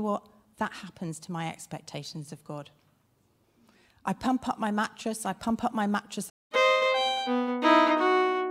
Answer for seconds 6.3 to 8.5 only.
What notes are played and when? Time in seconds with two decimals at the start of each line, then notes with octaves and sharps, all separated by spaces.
6.53 C5 D#5
6.93 G5
7.26 B3
7.62 D#4 E4
7.98 F#4